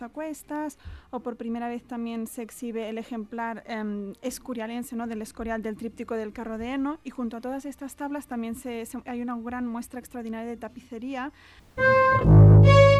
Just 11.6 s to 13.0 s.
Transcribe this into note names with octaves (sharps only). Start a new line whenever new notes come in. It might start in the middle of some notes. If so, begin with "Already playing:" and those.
C5
G#1
C#5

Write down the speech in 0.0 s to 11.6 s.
a cuestas, o por primera vez también se exhibe el ejemplar eh, escurialense ¿no? del escorial del tríptico del carro de heno. Y junto a todas estas tablas también hay una gran muestra extraordinaria de tapicería